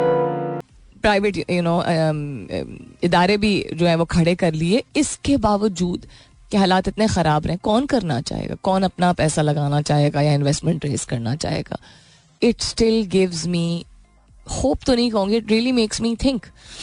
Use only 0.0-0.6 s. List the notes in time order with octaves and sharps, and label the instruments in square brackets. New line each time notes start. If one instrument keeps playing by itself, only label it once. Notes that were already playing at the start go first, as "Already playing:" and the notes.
Already playing: [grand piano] D3 F3 A#3 C#4 F4 [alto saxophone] B4